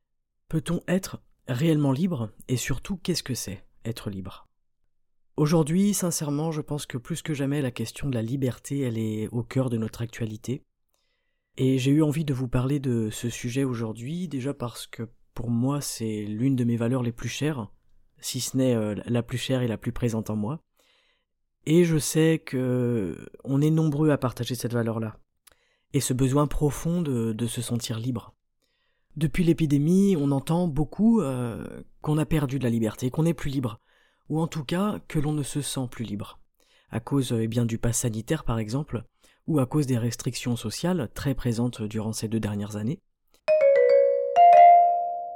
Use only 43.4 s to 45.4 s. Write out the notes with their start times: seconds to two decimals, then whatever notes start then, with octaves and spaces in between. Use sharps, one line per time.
43.48 D#5
43.61 C#5
43.76 B4
43.89 C#5
44.36 F5
44.53 D#5
44.57 F5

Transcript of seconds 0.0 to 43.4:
Peut-on être réellement libre? Et surtout qu'est-ce que c'est être libre? Aujourd'hui, sincèrement, je pense que plus que jamais la question de la liberté, elle est au cœur de notre actualité. Et j'ai eu envie de vous parler de ce sujet aujourd'hui, déjà parce que pour moi c'est l'une de mes valeurs les plus chères, si ce n'est euh, la plus chère et la plus présente en moi. Et je sais que on est nombreux à partager cette valeur-là. Et ce besoin profond de, se sentir libre. Depuis l'épidémie, on entend beaucoup euh, qu'on a perdu de la liberté, qu'on n'est plus libre, ou en tout cas que l'on ne se sent plus libre, à cause eh bien du pass sanitaire par exemple, ou à cause des restrictions sociales très présentes durant ces deux dernières années.